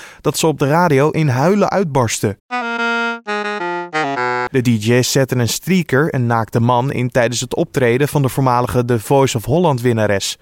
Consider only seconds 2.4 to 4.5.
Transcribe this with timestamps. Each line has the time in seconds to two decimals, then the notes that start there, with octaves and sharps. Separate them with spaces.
2.51 B3
2.62 A#3
2.78 A#3
3.28 G#3
3.44 G#3
3.60 F3
3.94 D#3
4.04 C#3
4.16 B2